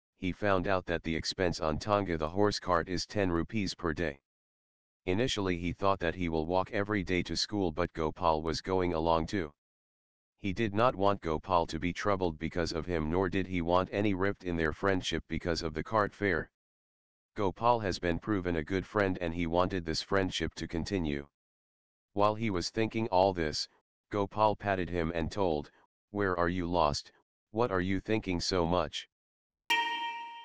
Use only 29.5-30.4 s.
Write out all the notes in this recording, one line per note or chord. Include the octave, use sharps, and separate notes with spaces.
A#5 A#6 D7 E7 G7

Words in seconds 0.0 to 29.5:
he found out that the expense on Tonga the horse cart is 10 rupees per day. Initially he thought that he will walk every day to school but Gopal was going along too. He did not want Gopal to be troubled because of him nor did he want any rift in their friendship because of the cart fare. Gopal has been proven a good friend and he wanted this friendship to continue. While he was thinking all this, Gopal patted him and told, Where are you lost, what are you thinking so much?